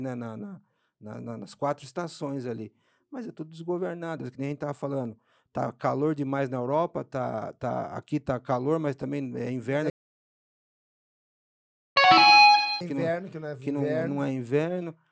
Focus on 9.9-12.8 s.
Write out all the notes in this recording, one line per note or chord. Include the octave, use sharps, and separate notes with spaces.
C#5
F#5
E4
G#5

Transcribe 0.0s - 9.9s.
né? Na, na- na- na- nas quatro estações ali. Mas é tudo desgovernado, é que nem a gente estava falando. tá calor demais na Europa, tá, tá, aqui tá calor, mas também é inverno,